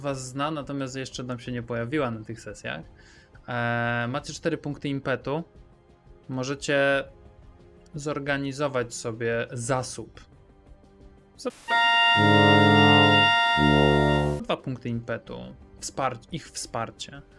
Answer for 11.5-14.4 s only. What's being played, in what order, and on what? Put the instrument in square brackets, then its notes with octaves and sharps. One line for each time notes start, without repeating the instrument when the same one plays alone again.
[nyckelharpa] F5 A#5
[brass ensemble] G#2 D3
D2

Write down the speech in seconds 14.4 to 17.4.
dwa punkty impetu, wspar- ich wsparcie.